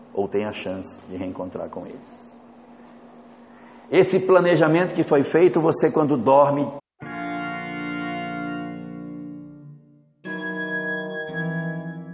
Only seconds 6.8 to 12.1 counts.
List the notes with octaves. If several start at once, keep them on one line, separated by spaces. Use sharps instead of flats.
A#1 D3 F4 F#4 F5 G#5
D#3 F#3 D#4 E4 G#6
F2 E3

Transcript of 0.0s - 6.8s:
ou tem a chance de reencontrar com eles. Esse planejamento que foi feito, você quando dorme,